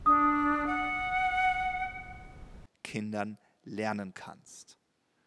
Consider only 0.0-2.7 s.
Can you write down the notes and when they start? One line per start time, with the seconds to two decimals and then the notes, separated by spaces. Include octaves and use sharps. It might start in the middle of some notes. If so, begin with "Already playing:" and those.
0.06 D4 D#6
0.67 F#5